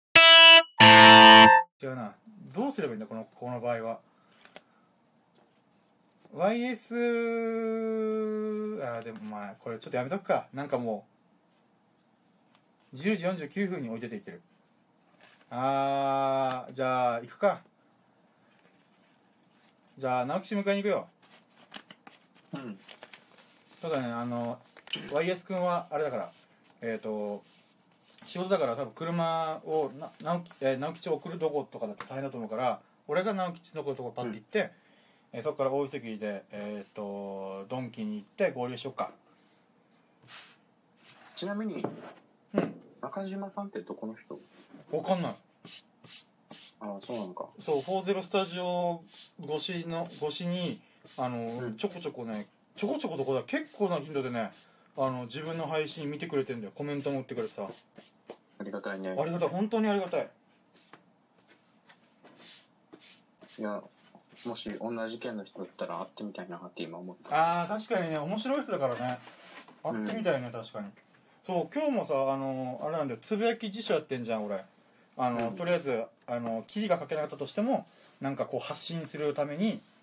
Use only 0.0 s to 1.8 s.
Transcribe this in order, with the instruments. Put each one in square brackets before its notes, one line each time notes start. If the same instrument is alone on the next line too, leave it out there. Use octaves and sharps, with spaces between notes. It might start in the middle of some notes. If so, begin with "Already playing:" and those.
[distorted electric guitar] E4
[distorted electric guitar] A2 [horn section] C5 A5 A#5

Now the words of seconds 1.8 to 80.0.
違うな。どうすればいいんだ、この、この場合は。YS、あーでもまあ、これちょっとやめとくか。なんかも う、10時49分に置いてていってる。あー、じゃあ、行くか。じゃあ、直吉迎えに行くよ。うん。そうだね、あの、YS 君は、あれだから、えっ、と、仕事だから多分車を、な直吉、えー直吉を送るとことかだと大変だと思うから、俺が直吉のとこパッて行って、えーそこから大急ぎで、えっ、と、ドンキに行って合流しよっか。ちなみに、うん。中島さんってどこの人？わかんない。ああ、そうなのか。そう、40スタジオ 越しの、越しに、あの、うんちょこちょこね、ちょこちょこどこだ、結構な頻度でね、あの、自分の配信見てくれてんだよ。コメントも打ってくれてさ。ありがたいね。ありがたい、本当にありがたい。いや、もし同じ県の人だったら会ってみたいなって今思った。あー、確かにね、面白い人だからね。会ってみたいね、確かに。そう、今日もさ、あの、あれなんだよ、つぶやき辞書やってんじゃん、俺。あの、うん。とりあえず、あの、記事が書けなかったとしても、なんかこう発信するために、